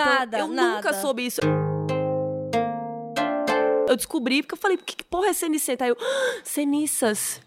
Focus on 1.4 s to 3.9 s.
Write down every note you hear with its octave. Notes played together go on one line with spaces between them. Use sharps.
G#2 D#3
C4
A#3
D4 F4 E5 G5
A4 C5 D5 F#5 G5 A5